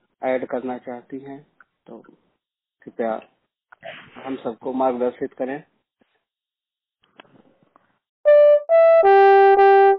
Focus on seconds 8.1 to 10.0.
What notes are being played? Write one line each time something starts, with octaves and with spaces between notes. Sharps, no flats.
D5
E5
G4
G4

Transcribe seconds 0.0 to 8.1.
ऐड करना चाहती हैं तो कृपया हम सबको मार्गदर्शित करें।